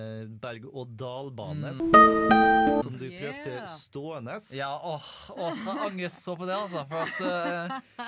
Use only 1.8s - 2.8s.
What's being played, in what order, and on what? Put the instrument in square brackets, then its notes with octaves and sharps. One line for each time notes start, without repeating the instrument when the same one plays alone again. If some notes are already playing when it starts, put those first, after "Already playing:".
Already playing: [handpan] E4
[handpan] A3 [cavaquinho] D#5
[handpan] A3 [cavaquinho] G5
[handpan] D4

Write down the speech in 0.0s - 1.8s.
berg-og-dal-bane Mm.